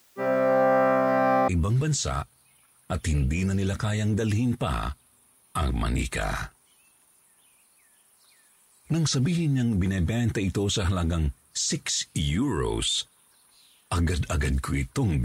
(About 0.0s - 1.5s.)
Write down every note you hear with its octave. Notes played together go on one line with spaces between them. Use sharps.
C3 G3 C4 G4